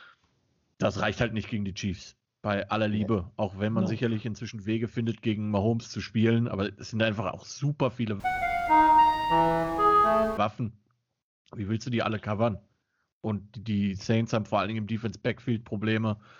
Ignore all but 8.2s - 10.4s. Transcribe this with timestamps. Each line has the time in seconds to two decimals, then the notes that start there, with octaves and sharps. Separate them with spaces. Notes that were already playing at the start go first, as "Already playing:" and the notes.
8.24 F#5
8.42 F5
8.69 D#4
8.98 A#5
9.30 E3
9.78 G#4
10.04 A3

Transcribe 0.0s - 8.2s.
Das reicht halt nicht gegen die Chiefs. Bei aller Liebe, auch wenn man ja. sicherlich inzwischen Wege findet, gegen Mahomes zu spielen, aber es sind einfach auch super viele